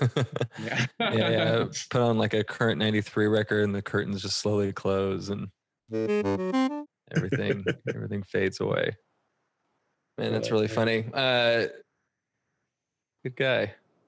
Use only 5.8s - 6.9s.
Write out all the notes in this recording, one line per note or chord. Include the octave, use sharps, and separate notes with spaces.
A2
G#3
G2
F#3
C4
D4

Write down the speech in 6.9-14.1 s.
everything everything fades away. Man, that's really funny. Uh, good guy.